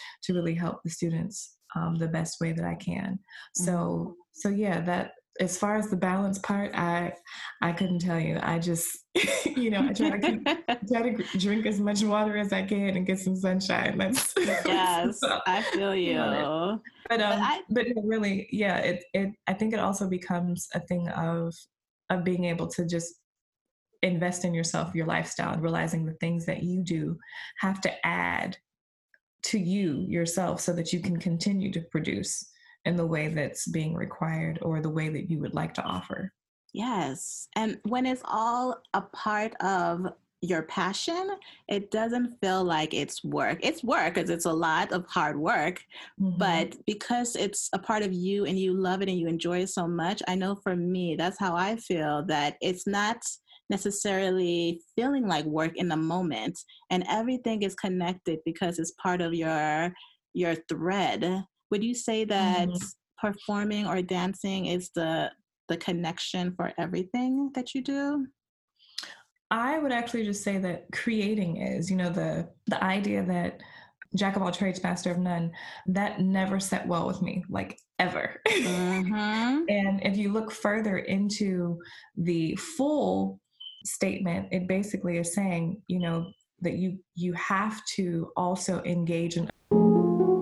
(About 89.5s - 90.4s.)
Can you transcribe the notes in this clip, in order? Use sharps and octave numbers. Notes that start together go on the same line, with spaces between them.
F3 A3 C#4 G#4
F4
F#4